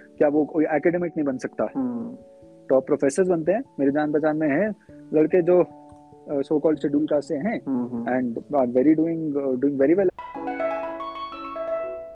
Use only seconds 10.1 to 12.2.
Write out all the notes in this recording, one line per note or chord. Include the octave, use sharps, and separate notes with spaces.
B5
C#4 E4 G#4 B4 G#5
F#5
E5
G#5
E4 C#5 B5
C#6
C#6
C#4 E4 C#5 E6
C#6
E5
E5
F#4 B4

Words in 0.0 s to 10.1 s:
क्या वो कोई एकेडमिक नहीं बन सकता? हम्म, टॉप प्रोफेसर बनते हैं मेरी जान पहचान में हैं लड़के जो सो कॉल्ड शेड्यूल कास्ट से हैं hmm, hmm, and are very doing doing very well